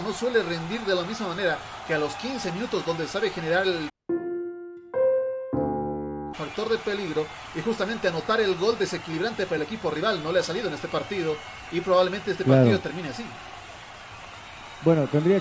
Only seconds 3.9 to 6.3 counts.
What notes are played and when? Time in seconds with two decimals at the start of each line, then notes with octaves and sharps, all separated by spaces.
4.09 F4
4.94 C5
5.53 D2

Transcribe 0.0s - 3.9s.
no suele rendir de la misma manera que a los 15 minutos donde sabe generar el